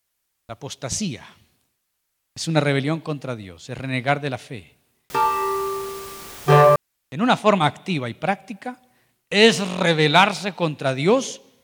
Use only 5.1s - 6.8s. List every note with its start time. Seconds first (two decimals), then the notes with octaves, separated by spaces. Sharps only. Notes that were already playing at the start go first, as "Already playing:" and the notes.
5.14 G4 A#4 A5
6.48 D3 G4 C5 D5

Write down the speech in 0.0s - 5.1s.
La apostasía es una rebelión contra Dios, es renegar de la fe.